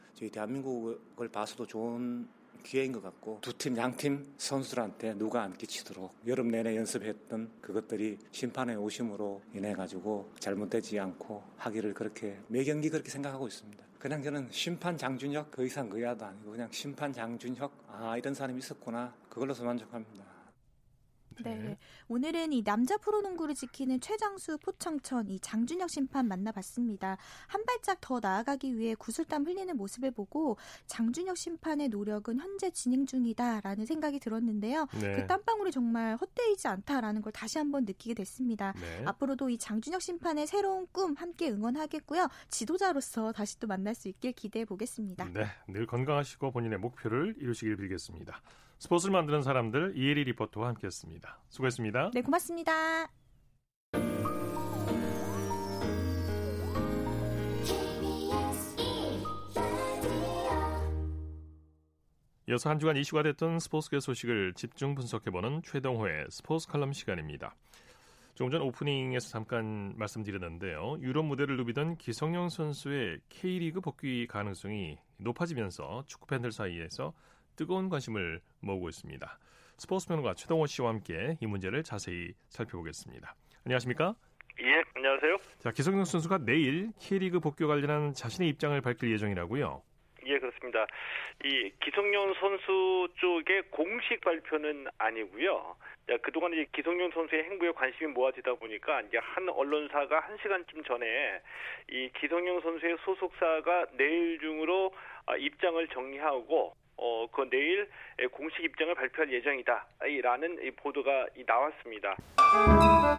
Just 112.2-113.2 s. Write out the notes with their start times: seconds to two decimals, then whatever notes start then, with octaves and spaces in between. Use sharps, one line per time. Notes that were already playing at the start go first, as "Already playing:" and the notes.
112.38 D6
112.53 A3 G#4
112.67 D2 G#3 E4
112.81 D#6 E6
113.02 D4